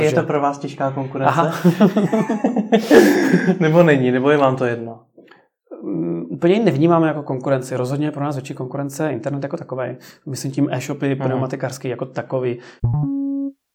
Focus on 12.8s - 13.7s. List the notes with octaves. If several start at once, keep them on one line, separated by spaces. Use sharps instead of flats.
A#2
D3
C#4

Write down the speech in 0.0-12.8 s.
je to pro vás těžká konkurence? nebo není, nebo je vám to jedno? Um, úplně ji nevnímáme jako konkurenci. Rozhodně je pro nás větší konkurence internet jako takový. Myslím tím e-shopy, mhm. pneumatikářský jako takový.